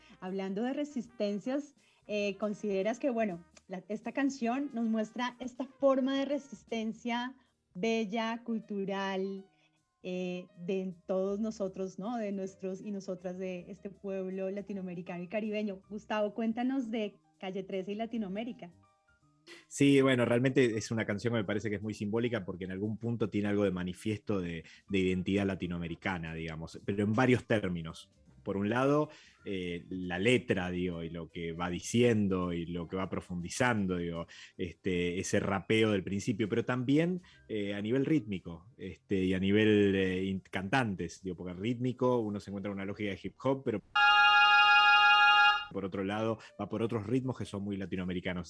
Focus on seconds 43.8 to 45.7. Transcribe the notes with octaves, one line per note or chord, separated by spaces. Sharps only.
G#5 D#6 F6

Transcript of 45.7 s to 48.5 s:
por otro lado va por otros ritmos que son muy latinoamericanos.